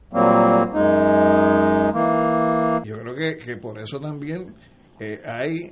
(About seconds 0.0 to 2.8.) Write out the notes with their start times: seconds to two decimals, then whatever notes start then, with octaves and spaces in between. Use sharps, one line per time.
0.13 A#2 F#3 G3 A#3 C4
0.74 F#2 G#3 D#4
1.93 E3 A#3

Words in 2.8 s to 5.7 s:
yo creo que, que por eso también eh, hay